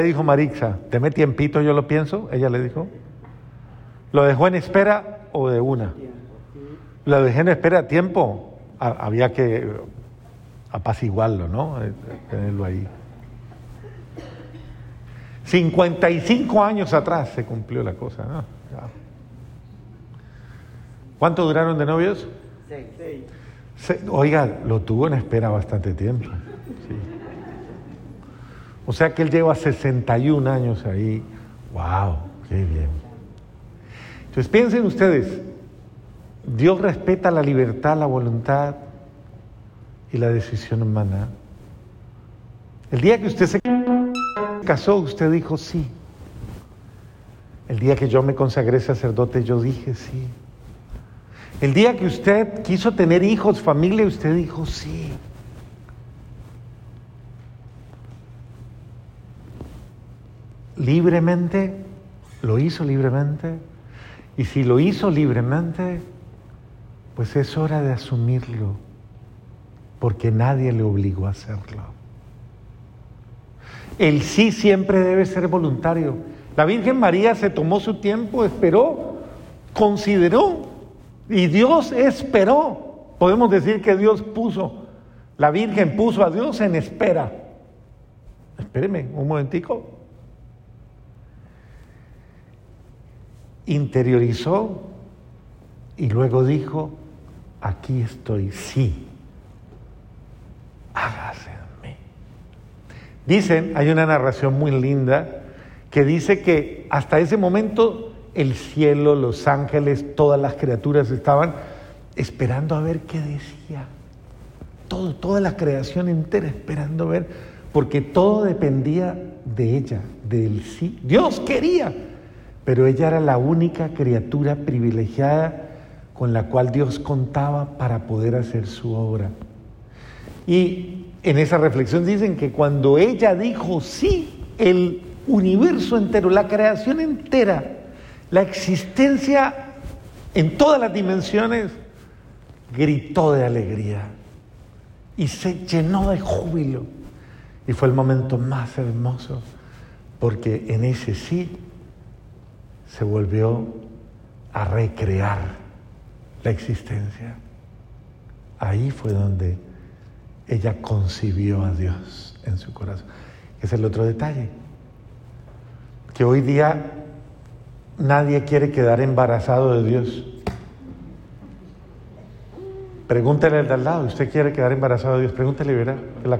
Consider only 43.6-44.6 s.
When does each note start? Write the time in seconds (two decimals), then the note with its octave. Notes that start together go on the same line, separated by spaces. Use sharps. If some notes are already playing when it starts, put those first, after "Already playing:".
43.65 B3
43.87 B3
44.15 E6
44.36 G#3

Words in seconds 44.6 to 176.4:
casó, usted dijo sí. El día que yo me consagré sacerdote, yo dije sí. El día que usted quiso tener hijos, familia, usted dijo sí. Libremente, lo hizo libremente. Y si lo hizo libremente, pues es hora de asumirlo, porque nadie le obligó a hacerlo. El sí siempre debe ser voluntario. La Virgen María se tomó su tiempo, esperó, consideró y Dios esperó. Podemos decir que Dios puso La Virgen puso a Dios en espera. Espéreme un momentico. Interiorizó y luego dijo, aquí estoy, sí, hágase en mí. Dicen, hay una narración muy linda que dice que hasta ese momento el cielo, los ángeles, todas las criaturas estaban esperando a ver qué decía. Todo, toda la creación entera esperando ver, porque todo dependía de ella, del sí. Dios quería, pero ella era la única criatura privilegiada con la cual Dios contaba para poder hacer su obra. Y en esa reflexión dicen que cuando ella dijo sí, el universo entero, la creación entera, la existencia en todas las dimensiones, gritó de alegría y se llenó de júbilo. Y fue el momento más hermoso, porque en ese sí se volvió a recrear la existencia. Ahí fue donde ella concibió a Dios en su corazón. Es el otro detalle que hoy día nadie quiere quedar embarazado de Dios. Pregúntele al de al lado, ¿usted quiere quedar embarazado de Dios? Pregúntele verá la